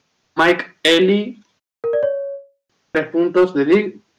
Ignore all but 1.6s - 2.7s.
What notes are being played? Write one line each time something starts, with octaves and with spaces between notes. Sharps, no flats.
A#4
D5
C#5